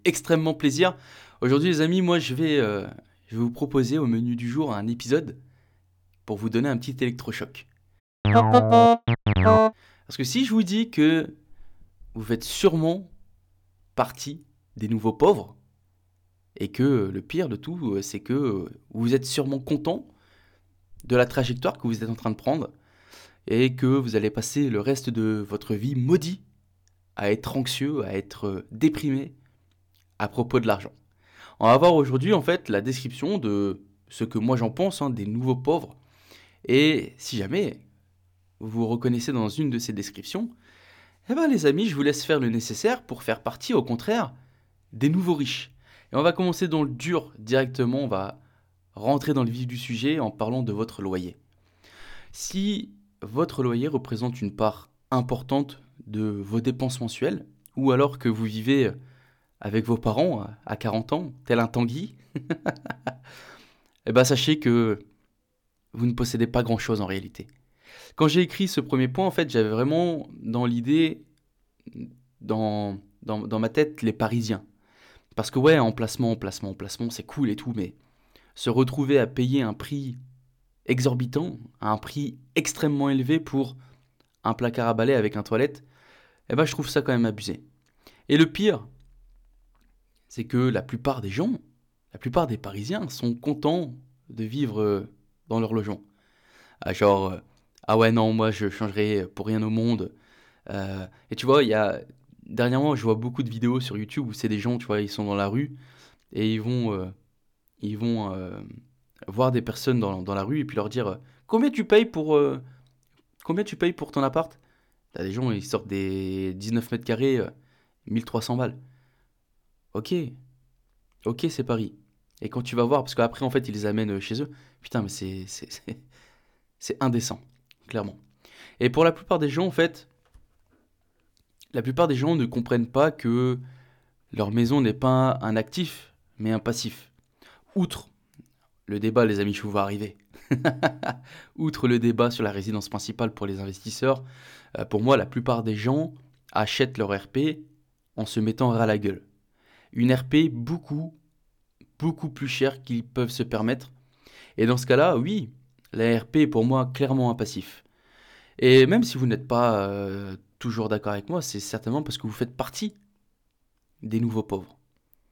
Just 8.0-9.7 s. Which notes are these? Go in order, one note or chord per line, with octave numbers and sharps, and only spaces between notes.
G#2
A2 A#3
B3
A#3
A#2
G#2
F#2
G2 A3